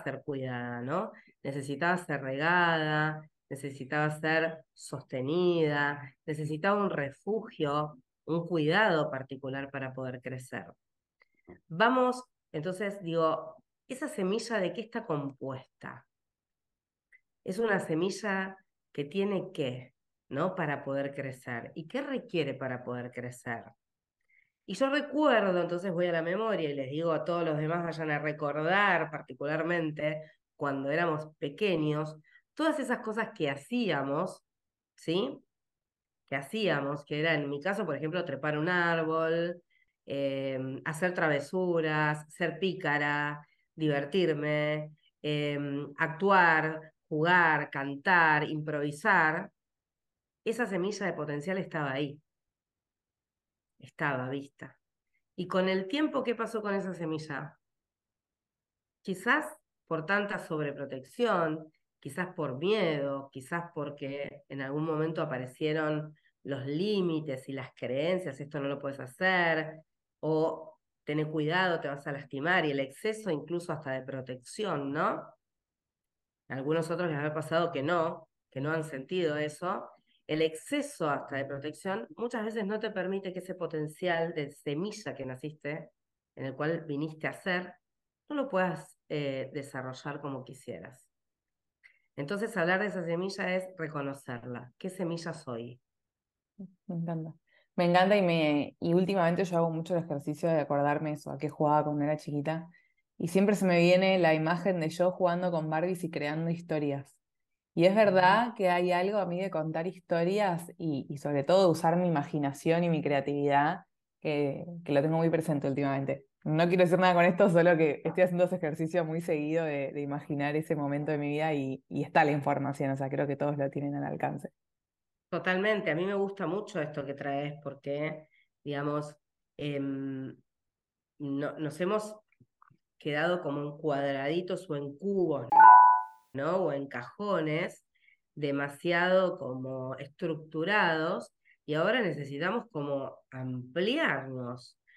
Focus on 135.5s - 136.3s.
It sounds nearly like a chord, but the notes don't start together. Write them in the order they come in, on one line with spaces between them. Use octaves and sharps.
G#5 A5 F#6 B5 F#5